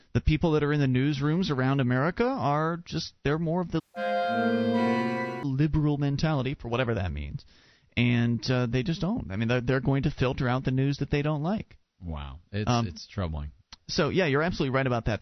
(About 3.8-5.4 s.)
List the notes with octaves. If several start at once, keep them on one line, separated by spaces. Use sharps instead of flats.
G#3 C5 F5
A2 A#3
C3 F4 F#4 B5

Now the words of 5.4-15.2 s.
liberal mentality for whatever that means, and uh, they just don't. I mean, they're, they're going to filter out the news that they don't like. Wow, it's Um, it's troubling. So yeah, you're absolutely right about that.